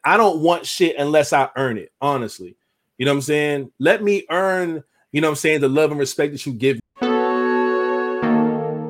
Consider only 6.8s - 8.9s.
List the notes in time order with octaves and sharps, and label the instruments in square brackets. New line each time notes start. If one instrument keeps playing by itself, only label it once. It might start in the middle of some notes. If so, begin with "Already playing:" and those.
[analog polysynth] B3 A4 [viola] F#4 C#5
[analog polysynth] D#3 A#3 A4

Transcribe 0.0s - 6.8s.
I don't want shit unless I earn it. Honestly, you know what I'm saying? Let me earn you know what I'm saying, the love and respect that you give